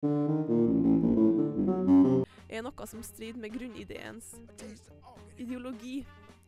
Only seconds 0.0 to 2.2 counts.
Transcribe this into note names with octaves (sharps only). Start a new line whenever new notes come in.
D3
D#3
A#2
A1
A1
A#1
A2
D3
G1
F#3
F#2
C3